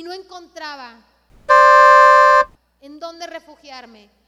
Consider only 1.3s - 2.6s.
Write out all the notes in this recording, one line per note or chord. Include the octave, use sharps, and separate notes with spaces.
C5 D5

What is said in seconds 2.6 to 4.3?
en dónde refugiarme